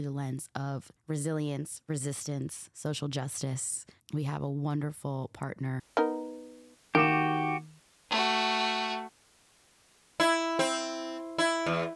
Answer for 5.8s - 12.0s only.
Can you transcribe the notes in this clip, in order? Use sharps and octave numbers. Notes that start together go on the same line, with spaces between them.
B3 D#4 A#4
D#3 A#3 F#4 G4 D6 E7
A3 F#4
E4
C4
E4
E2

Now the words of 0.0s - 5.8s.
the lens of resilience resistance social justice we have a wonderful partner.